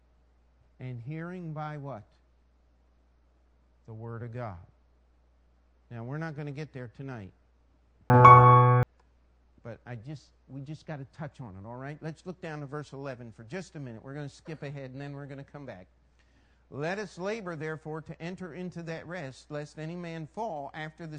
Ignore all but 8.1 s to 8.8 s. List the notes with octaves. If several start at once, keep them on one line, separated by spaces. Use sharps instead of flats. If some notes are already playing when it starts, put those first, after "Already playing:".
Already playing: B2
C#6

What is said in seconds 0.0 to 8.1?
and hearing by what? The Word of God. Now, we're not going to get there tonight